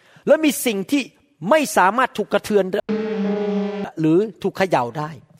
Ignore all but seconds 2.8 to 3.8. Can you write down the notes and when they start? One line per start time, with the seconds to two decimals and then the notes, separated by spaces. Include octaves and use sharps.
2.89 G#3 A3
3.12 G3
3.24 G#3
3.36 G3